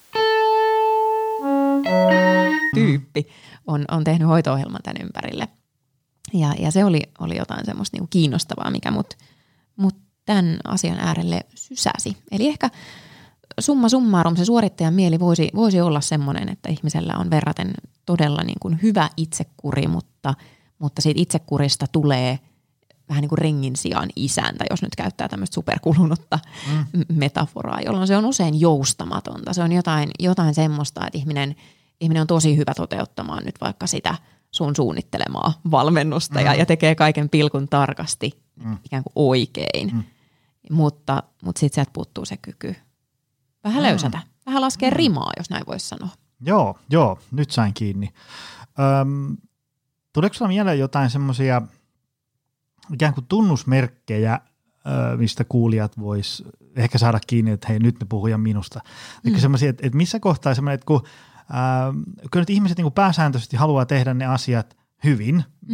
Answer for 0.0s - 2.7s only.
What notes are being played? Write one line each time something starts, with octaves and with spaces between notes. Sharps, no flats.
A4
C#4
F#3 E5
D#4 A#6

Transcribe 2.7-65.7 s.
tyyppi, on, on tehnyt hoito-ohjelman tämän ympärille. Ja, ja se oli, oli jotain semmoista niin kuin kiinnostavaa, mikä mut, mut tämän asian äärelle sysäsi. Eli ehkä summa summarum se suorittajan mieli voisi, voisi olla semmoinen, että ihmisellä on verraten todella niin kuin hyvä itsekuri, mutta, mutta siitä itsekurista tulee vähän niin kuin rengin sijaan isäntä, jos nyt käyttää tämmöistä superkulunutta mm. metaforaa, jolloin se on usein joustamatonta. Se on jotain, jotain semmoista, että ihminen, ihminen on tosi hyvä toteuttamaan nyt vaikka sitä sun suunnittelemaa valmennusta mm. ja, ja tekee kaiken pilkun tarkasti mm. ikään kuin oikein. Mm mutta, mutta sitten sieltä puuttuu se kyky vähän mm. löysätä, vähän laskea mm. rimaa, jos näin voisi sanoa. Joo, joo, nyt sain kiinni. Öm, tuleeko sinulla mieleen jotain semmoisia ikään kuin tunnusmerkkejä, mistä kuulijat vois ehkä saada kiinni, että hei nyt me puhujan minusta. Mm. Eli semmoisia, että, että missä kohtaa semmoinen, että kun, ää, kun nyt ihmiset niin kuin pääsääntöisesti haluaa tehdä ne asiat hyvin, mm.